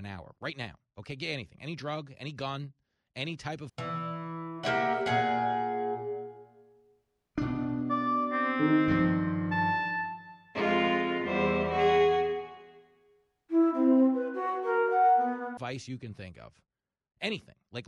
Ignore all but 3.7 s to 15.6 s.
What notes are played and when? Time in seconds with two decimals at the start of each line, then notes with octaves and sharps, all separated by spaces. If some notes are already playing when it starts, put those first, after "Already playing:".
3.78 E3
4.63 A#3 G4 E5 F#5
5.06 A#2 G#4 F#5
7.38 B2 D4
7.90 D5
8.32 C4
8.59 D#3
8.88 G2 F3
9.51 A5
10.55 F2 G#3 F4
11.23 E2 G3 C5
11.72 F#4 G#4
13.50 E4
13.74 C4
14.14 B4
14.34 F#4
14.63 A#4
14.90 F#5
15.17 B3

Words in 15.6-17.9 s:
vice you can think of. Anything, like